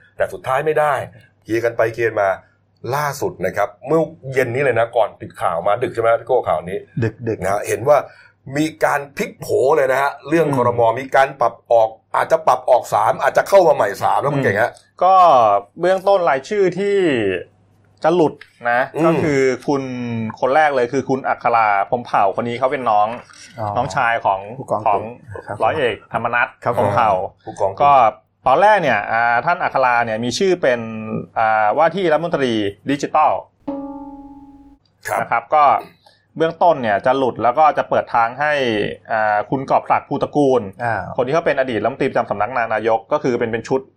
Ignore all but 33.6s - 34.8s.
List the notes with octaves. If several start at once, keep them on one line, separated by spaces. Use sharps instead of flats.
C#4 D4